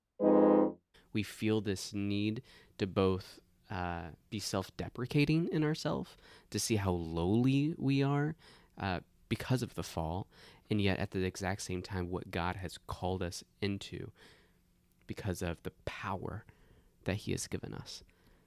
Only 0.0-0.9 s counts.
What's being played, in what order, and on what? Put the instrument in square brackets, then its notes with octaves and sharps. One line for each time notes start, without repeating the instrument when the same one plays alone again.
[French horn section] F2 G#3 D#4 B4